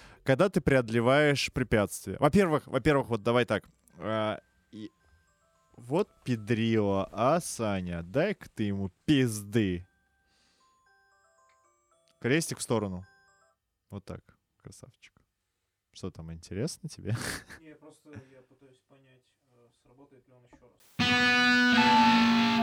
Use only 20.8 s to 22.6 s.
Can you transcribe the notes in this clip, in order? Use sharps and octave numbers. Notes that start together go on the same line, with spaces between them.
B3
A#3 A5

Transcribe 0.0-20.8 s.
когда ты преодолеваешь препятствия. Во-первых, во-первых, вот давай так. а, и- Вот педрила, а, Саня, дай-ка ты ему пизды. Крестик в сторону. Вот так, красавчик. Что там, интересно тебе? Я просто я сработает ли он еще раз.